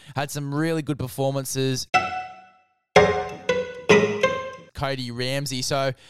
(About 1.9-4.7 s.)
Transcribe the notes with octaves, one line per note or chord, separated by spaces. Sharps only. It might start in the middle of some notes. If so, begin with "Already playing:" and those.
E5 F#5
G#4 C5 D5 D#5 F#5 A#5
B4
A2 G#3 A#5 B5 D6 D#6
C5